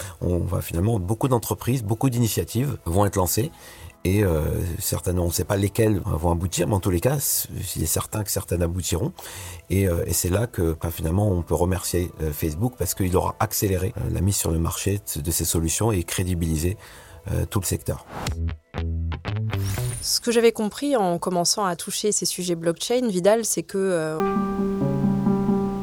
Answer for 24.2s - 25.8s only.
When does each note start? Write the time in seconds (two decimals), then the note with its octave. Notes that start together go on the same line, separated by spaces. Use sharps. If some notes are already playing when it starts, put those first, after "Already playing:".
Already playing: G3 G4
24.36 G3
24.58 G3
24.81 C#3
25.03 G3
25.26 G3
25.48 G3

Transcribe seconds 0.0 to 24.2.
On va finalement, beaucoup d'entreprises, beaucoup d'initiatives vont être lancées. Et euh, certainement, on ne sait pas lesquelles vont aboutir, mais en tous les cas, il est certain que certaines aboutiront. Et, euh, c'est là que finalement, on peut remercier euh, Facebook parce qu'il aura accéléré la mise sur le marché de ces solutions et crédibilisé tout le secteur. Ce que j'avais compris en commençant à toucher ces sujets blockchain, Vidal, c'est que euh,